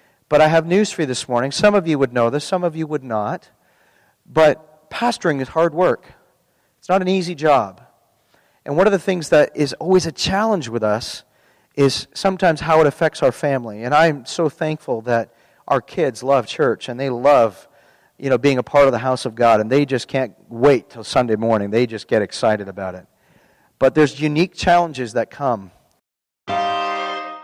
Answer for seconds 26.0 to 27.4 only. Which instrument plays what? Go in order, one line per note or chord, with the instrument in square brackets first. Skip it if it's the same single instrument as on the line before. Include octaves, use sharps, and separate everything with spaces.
[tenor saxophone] G3 [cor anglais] D#4 [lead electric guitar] C5 [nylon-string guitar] F5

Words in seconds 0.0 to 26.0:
But I have news for you this morning. Some of you would know this, some of you would not. But pastoring is hard work, it's not an easy job. And one of the things that is always a challenge with us is sometimes how it affects our family. And I'm so thankful that our kids love church and they love you know, being a part of the house of God, and they just can't wait till Sunday morning. They just get excited about it. But there's unique challenges that come